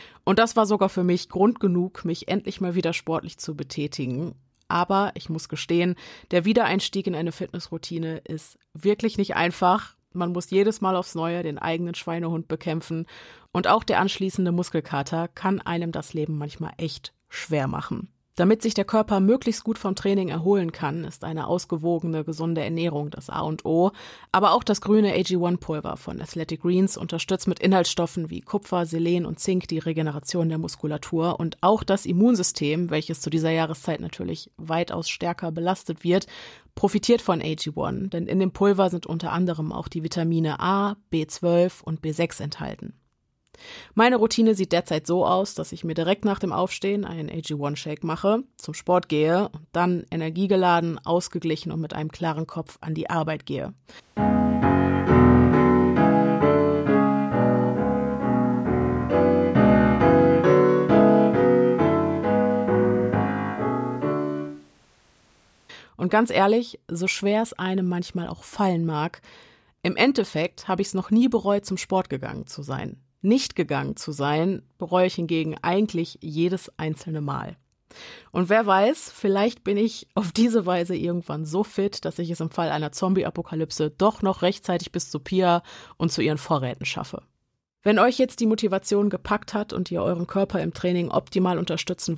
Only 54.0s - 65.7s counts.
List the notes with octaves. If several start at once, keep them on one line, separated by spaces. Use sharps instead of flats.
E2 C#3 G#3
F#1 F#2 C#3
E1 E2 D3 F#3
E2 D3 F#3
C#3 E3 G#3
F#2 D3 A3 D4 A4
C#3 G#3 C#4 G#4
B1 B2 G#3 B3 D4
D2 C#3 G#3 B3
B1 B2 G#3 C#4
E1 D2 D3 F#3
F#2 E3 B3 D4
C#2 B2 G#3 D4
F#2 C#3 E3 B3
D3 F#3 B3 F#4 C#5
C#3 G#3 B3 E4 A4
C#3 F#3 B3
F#2 D3 A3 E4 A4
G#2 G#3 B3
A1 G#2 F#3 B3 F#4
G#1 G#2 G#3 C#4
B2 A3 C#4 G#4
D3 A3 D4 F#4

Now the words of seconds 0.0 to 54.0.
Und das war sogar für mich Grund genug, mich endlich mal wieder sportlich zu betätigen. Aber ich muss gestehen, der Wiedereinstieg in eine Fitnessroutine ist wirklich nicht einfach. Man muss jedes Mal aufs Neue den eigenen Schweinehund bekämpfen. Und auch der anschließende Muskelkater kann einem das Leben manchmal echt schwer machen. Damit sich der Körper möglichst gut vom Training erholen kann, ist eine ausgewogene, gesunde Ernährung das A und O. Aber auch das grüne AG1-Pulver von Athletic Greens unterstützt mit Inhaltsstoffen wie Kupfer, Selen und Zink die Regeneration der Muskulatur und auch das Immunsystem, welches zu dieser Jahreszeit natürlich weitaus stärker belastet wird, profitiert von AG1, denn in dem Pulver sind unter anderem auch die Vitamine A, B12 und B6 enthalten. Meine Routine sieht derzeit so aus, dass ich mir direkt nach dem Aufstehen einen AG1-Shake mache, zum Sport gehe und dann energiegeladen, ausgeglichen und mit einem klaren Kopf an die Arbeit gehe.